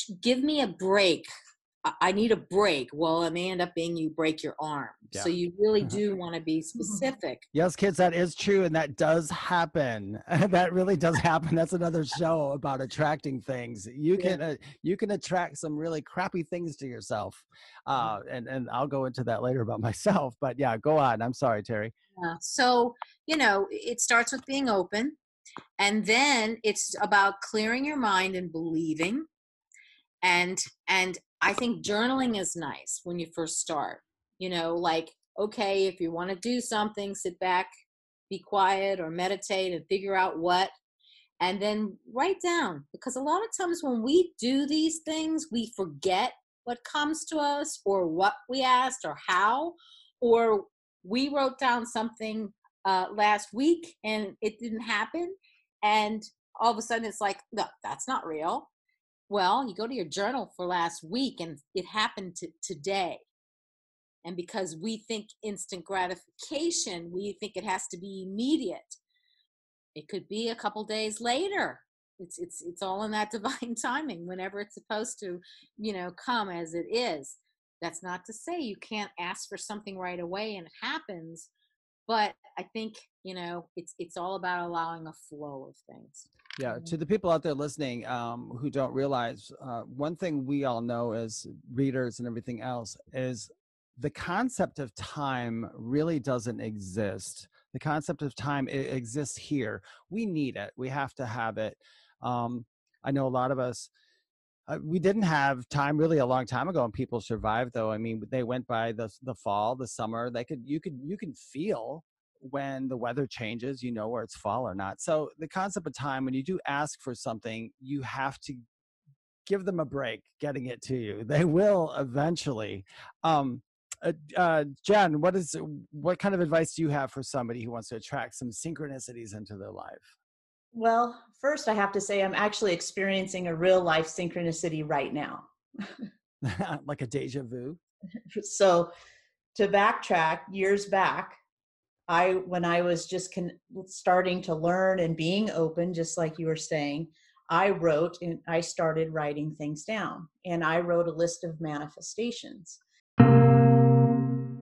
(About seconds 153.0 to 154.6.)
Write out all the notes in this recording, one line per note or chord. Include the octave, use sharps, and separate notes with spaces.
C3 A#3